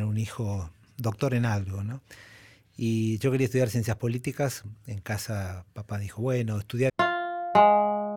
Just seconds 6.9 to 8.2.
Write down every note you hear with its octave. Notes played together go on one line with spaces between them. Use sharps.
F4
G#3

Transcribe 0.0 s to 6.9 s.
un hijo doctor en algo, ¿no? Y yo quería estudiar ciencias políticas. En casa papá dijo, bueno, estudia